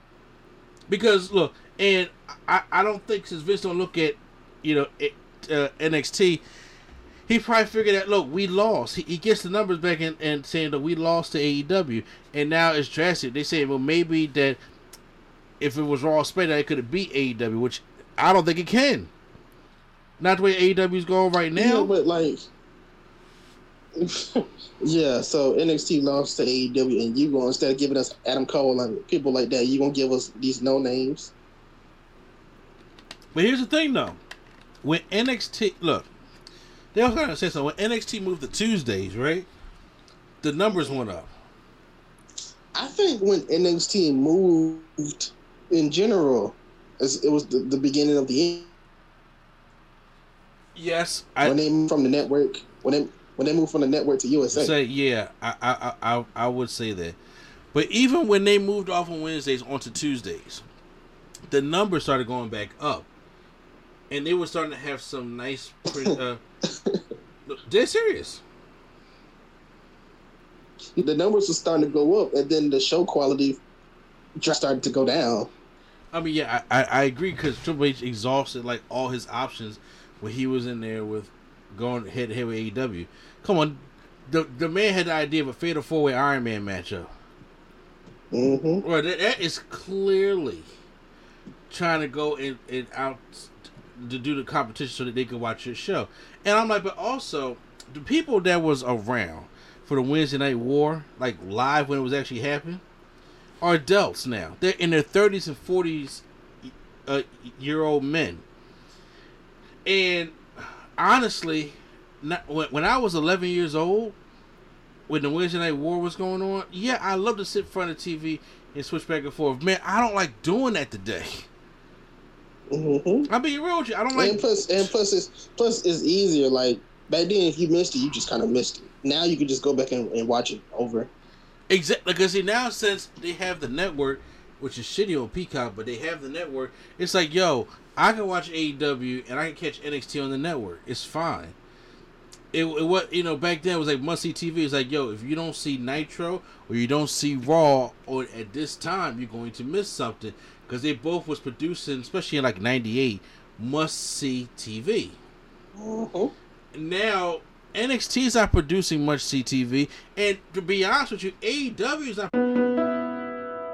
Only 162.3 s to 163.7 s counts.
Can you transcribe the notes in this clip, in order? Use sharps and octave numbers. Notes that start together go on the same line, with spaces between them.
B3
B3
E4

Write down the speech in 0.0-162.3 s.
Because look, and I, I don't think since Vince don't look at, you know, uh, NXT, he probably figured that look, we lost. He, he gets the numbers back and, and saying that we lost to AEW, and now it's drastic. They say, well, maybe that if it was Raw SmackDown, it could have beat AEW, which I don't think it can. Not the way AEW's going right now. Yeah, but like, yeah. So NXT lost to AEW, and you going instead of giving us Adam Cole and people like that, you gonna give us these no names? But here's the thing, though. When NXT look, they also gotta say something. When NXT moved to Tuesdays, right? The numbers went up. I think when NXT moved in general, as it was the, the beginning of the Yes, when they moved from the network, when they when they moved from the network to USA. say yeah. I, I I I I would say that. But even when they moved off on Wednesdays onto Tuesdays, the numbers started going back up, and they were starting to have some nice. Print, uh, they're serious. the numbers were starting to go up, and then the show quality just started to go down. I mean, yeah, I, I, I agree because Triple H exhausted like all his options when he was in there with going head to head with AEW. Come on, the the man had the idea of a fatal four way Iron Man matchup. Mm-hmm. Well, that, that is clearly trying to go and, and out to do the competition so that they can watch your show. And I'm like, but also the people that was around for the Wednesday Night War, like live when it was actually happening, are adults now. They're in their 30s and 40s uh, year old men. And honestly, not, when, when I was 11 years old, when the Wednesday Night War was going on, yeah, I love to sit in front of the TV and switch back and forth. Man, I don't like doing that today. Mm-hmm. I'll be real with you. I don't and like. plus, and plus, it's plus it's easier. Like back then, if you missed it, you just kind of missed it. Now you can just go back and, and watch it over. Exactly, because see now since they have the network, which is shitty on Peacock, but they have the network. It's like, yo, I can watch AEW and I can catch NXT on the network. It's fine. It, it what you know back then it was like must see TV. It's like, yo, if you don't see Nitro or you don't see Raw or at this time, you're going to miss something because they both was producing, especially in like '98 must see TV. Mm-hmm. Now NXT is not producing much CTV, and to be honest with you, AEW is not